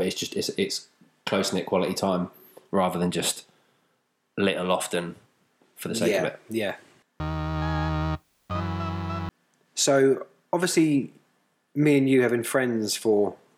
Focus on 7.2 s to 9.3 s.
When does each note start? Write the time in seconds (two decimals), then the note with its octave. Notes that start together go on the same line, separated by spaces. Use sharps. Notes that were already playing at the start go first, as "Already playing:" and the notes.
Already playing: D#2 D#3
7.62 G#5
8.50 F#2 D#5
8.55 E3
8.80 E5
9.10 E5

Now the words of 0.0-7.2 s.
But it's just it's it's close knit quality time rather than just little often for the sake yeah, of it. yeah.